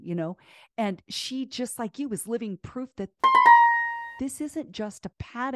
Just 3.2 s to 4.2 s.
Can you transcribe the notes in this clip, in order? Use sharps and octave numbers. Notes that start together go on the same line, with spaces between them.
C6
B5
A#5